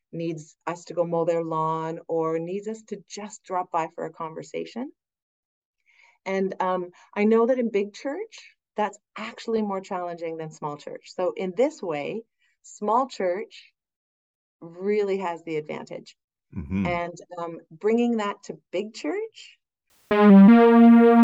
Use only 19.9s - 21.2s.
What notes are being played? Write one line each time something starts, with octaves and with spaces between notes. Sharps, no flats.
G#3
G3
A#3